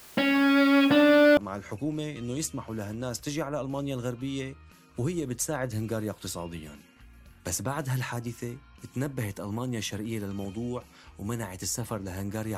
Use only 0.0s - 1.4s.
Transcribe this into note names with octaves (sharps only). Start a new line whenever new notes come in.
C#4
D4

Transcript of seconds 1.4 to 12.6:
مع الحكومة أنه يسمحوا لهالناس تجي على ألمانيا الغربية وهي بتساعد هنغاريا اقتصاديا. بس بعد هالحادثة تنبهت ألمانيا الشرقية للموضوع ومنعت السفر لهنغاريا